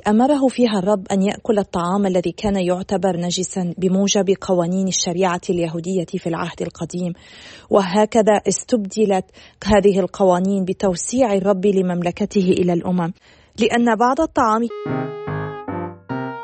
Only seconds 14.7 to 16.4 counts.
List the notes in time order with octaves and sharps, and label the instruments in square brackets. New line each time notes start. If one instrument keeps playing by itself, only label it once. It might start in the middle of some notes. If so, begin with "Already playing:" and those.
Already playing: [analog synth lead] G#4
[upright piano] C3 D#3
G#1
G2 F3
[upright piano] C3 [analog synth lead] A#4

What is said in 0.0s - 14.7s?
أمره فيها الرب أن يأكل الطعام الذي كان يعتبر نجسا بموجب قوانين الشريعة اليهودية في العهد القديم. وهكذا استبدلت هذه القوانين بتوسيع الرب لمملكته إلى الأمم. لأن بعض الطعام